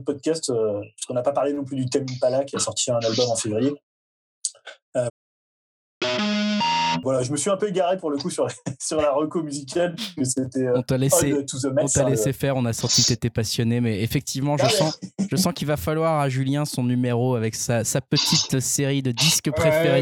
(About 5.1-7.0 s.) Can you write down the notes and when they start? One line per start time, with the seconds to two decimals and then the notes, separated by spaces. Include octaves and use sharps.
6.02 F#4 D#5
6.19 G#3
6.61 E2 A#5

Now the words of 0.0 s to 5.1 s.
podcast, euh, parce qu'on n'a pas parlé non plus du Tame Impala qui a sorti un album en février. Euh,